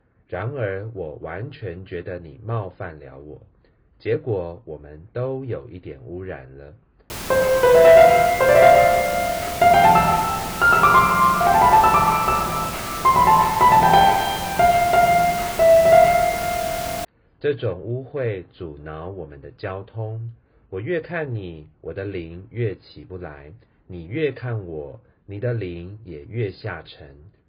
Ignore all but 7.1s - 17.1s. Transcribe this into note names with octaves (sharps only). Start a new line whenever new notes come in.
C5
B4
E5
E5
F5
C5
D5
E5
F5
F5
G5
A5
E6
F6
E6
D6
C6
F5
G5
A5
B5
A5
E6
D6
E6
C6
B5
A5
B5
A5
G5
G5
F5
F5
E5
E5
F5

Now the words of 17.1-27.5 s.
这种污秽阻挠我们的交通。我越看你，我的灵越起不来；你越看我，你的灵也越下沉。